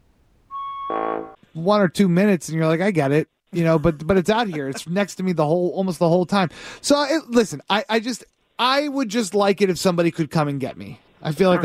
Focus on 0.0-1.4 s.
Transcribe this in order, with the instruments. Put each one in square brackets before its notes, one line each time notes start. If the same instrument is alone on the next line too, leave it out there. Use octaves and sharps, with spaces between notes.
[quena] C#6
[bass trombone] A1